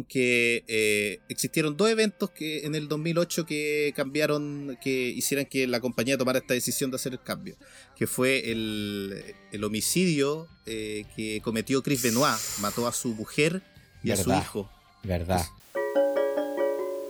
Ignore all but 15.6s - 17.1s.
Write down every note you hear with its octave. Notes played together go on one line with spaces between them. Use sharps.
F4 G#4 C#5
D4 C#5
F4 G#4 C#5 D5
D4 D5
F4 G#4 C#5
F#4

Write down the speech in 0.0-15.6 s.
que eh, existieron dos eventos que en el 2008 que cambiaron, que hicieran que la compañía tomara esta decisión de hacer el cambio, que fue el, el homicidio que cometió Chris Benoit, mató a su mujer y a su hijo, Verdad,